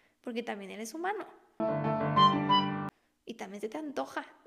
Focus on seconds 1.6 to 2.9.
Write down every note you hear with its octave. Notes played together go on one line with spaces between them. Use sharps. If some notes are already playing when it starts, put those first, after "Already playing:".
Already playing: A3 E4
G1
A3
G1
G3 C6
D4
G3 B5